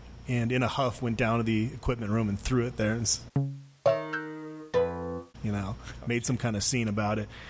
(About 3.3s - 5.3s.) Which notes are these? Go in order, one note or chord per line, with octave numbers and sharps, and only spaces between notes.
C#3
D#3 C#5 E5 E6
E6 F#6 G6
F2 B4 A6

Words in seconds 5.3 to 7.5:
you know, made some kind of scene about it.